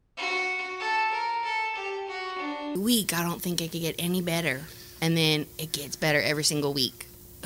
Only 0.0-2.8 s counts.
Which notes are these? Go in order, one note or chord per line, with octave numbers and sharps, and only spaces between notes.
F#4
A4
A#4
A4
G4
F#4
D4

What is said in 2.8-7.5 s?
week, I don't think it could get any better. And then it gets better every single week.